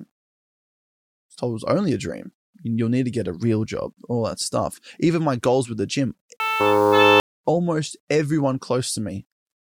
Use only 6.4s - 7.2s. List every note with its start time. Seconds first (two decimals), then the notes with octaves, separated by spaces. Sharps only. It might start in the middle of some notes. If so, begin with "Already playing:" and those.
Already playing: A4
6.60 G#2
6.93 A4